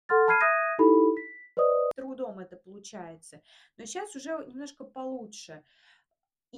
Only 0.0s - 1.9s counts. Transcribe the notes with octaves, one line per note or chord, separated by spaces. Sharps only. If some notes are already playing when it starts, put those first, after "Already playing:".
A4 F#5 C6 F6 A6
A5 B5 F6 G#6 C7 D#7
E5 D#6 F#6 G#6 A#6 D#7
D#4 E4 G4 A4 B5
B6
B4 C5 D5 D#5 D#6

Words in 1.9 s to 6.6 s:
трудом это получается, но щас уже немножко получше. И